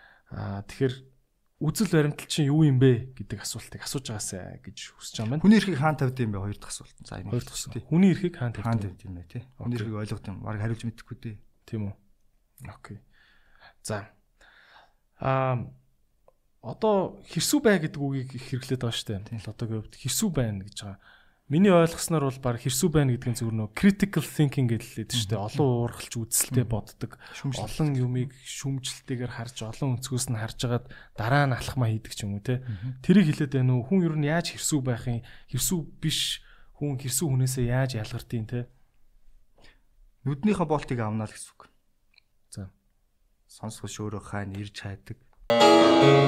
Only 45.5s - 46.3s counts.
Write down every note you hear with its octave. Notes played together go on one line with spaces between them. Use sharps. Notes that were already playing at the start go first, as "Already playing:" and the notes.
Already playing: A#2
E3 G#4 A#4
F2
C#3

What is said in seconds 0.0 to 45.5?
Аа тэгэхээр үзэл баримтал чинь юу юм бэ гэдэг асуултыг асууж байгаасаа гэж хүсэж байгаа маань. Хүний эрхийг хаан тавьд юм бэ хоёр дахь асуулт. За энэ хоёр дахь асуулт. Хүний эрхийг хаан тавьд. Хаан тавьд юм бэ тий. Хүний эрхийг ойлгох юм. Бараг хариулж мэдэхгүй дээ. Тийм үү. Окей. За. Аа одоо хэрсүү бай гэдэг үгийг хэрэглээд байгаа шүү дээ. Лотогийн хувьд хэрсүү байна гэж байгаа. Миний ойлгосноор бол баг хэрсүү байна нь зөвхөн нөө critical thinking гэдэлээд шүү дээ. Олон уургалж үзэлтэй боддог. Олон юмыг шүмжлэлтэйгээр харж, олон өнцгөөс нь харж агаад дараа нь алхмаа хийдэг ч юм уу те. Тэрийг хэлээд байна уу? Хүн ер нь яаж хэрсүү байх юм? Хэрсүү биш хүн хэрсүү хүнээсээ яаж ялгартыг те. Нүднийхээ болтыг авнаа л гэсэн үг. За. Сонсгош өөрөө хайн ирж хайдаг